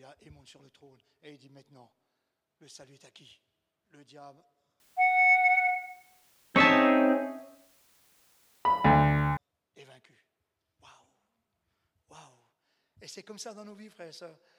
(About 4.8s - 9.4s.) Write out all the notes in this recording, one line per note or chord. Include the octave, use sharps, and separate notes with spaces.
F#5
C4 C#4 D#4 G#4 C#5 E5 A5
B5
D2